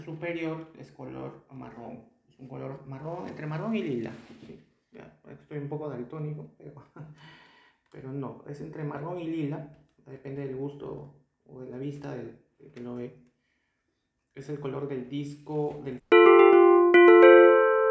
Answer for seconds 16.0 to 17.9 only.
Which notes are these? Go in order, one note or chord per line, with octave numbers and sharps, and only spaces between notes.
F4 A4
G4
G4
F4
F4
F4 A4
A4 C5